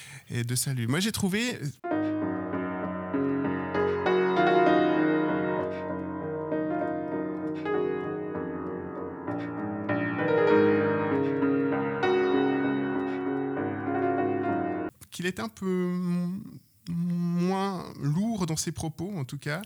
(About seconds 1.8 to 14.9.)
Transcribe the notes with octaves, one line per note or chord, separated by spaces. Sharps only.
F4
G#1 D#4
F#2
F#2
F#2
C#3
F#2
F#1 G#4
F#1 F#4
D#3 F4
F#4
F4
F#1 D#4
D#3
F#1
F#1
F#1
D#3
F#1 D#4
F4
F#1 D#4
F#2 D#4
D#3
G#4
F#1 F#4
D#3 G#4
F2
F#1
F#1
A#1
G#2
A#1
D#3 B4
A#4
G#4
G#2 A#4
D#3
C#3
C#3
C#2
C#2 F#4
C#3
C#2
C#3
C#3
G#1
C#3 F4
F#4
F4
G#1 F#4
F4
F#2 D#4